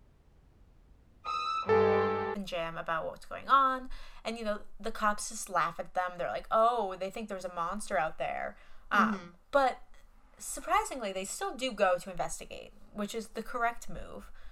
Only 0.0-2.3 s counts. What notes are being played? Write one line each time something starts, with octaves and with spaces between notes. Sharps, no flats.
D#6 E6
G2 G#3 G4 A4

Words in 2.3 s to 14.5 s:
and Jim about what's going on, and you know the cops just laugh at them. They're like, "Oh, they think there's a monster out there," um, Mm-hmm. but surprisingly, they still do go to investigate, which is the correct move.